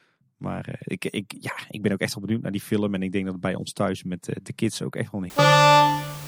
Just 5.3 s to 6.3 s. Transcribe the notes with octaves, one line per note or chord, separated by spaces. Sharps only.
D3 D4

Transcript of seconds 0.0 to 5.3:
Maar ik, ik, ja, ik ben ook echt wel benieuwd naar die film. En ik denk dat het bij ons thuis met de kids ook echt wel een